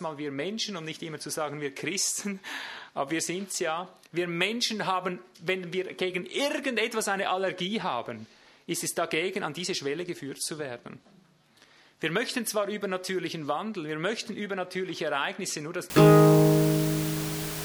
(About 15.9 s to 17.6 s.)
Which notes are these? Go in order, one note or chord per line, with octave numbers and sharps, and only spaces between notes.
D#3 G#3